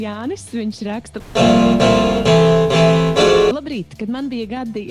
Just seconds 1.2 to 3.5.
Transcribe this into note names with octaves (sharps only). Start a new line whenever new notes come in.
C2 A#2 F3 A3
C2 A#2 F3 A3
C3 E3 A3
C3 E3 A3
G#2 F3 A3 D4 F#4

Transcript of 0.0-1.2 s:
Jānis. Viņš raksta,